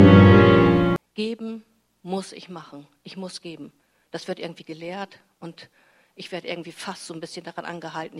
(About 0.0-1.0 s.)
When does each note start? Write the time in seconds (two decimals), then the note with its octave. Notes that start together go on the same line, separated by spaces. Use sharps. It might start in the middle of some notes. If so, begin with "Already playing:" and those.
Already playing: G2 A#2 F3 C#4